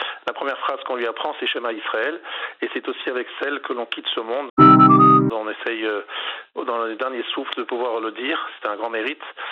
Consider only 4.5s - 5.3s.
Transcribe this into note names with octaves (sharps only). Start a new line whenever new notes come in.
C3 D#3 G3 E6
E6
D6
D#6